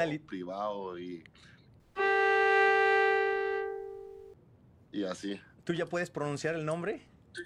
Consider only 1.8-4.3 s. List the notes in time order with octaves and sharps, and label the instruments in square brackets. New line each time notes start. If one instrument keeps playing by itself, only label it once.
[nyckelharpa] G4 A4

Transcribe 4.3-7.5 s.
y así. ¿Tú ya puedes pronunciar el nombre?